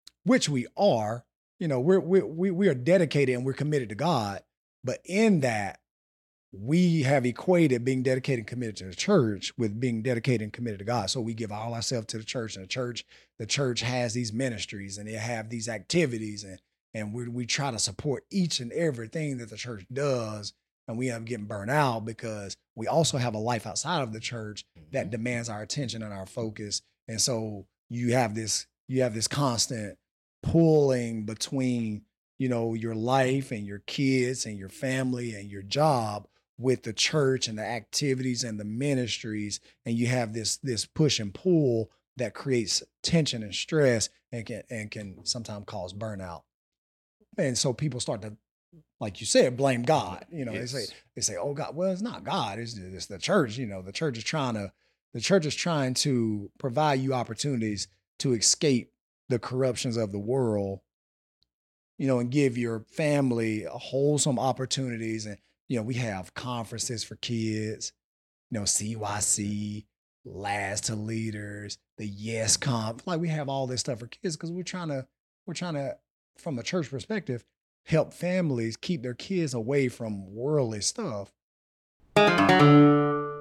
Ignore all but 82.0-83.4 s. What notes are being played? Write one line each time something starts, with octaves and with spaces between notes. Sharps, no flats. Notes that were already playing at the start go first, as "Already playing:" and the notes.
G#3
F3
G2
F#3
D3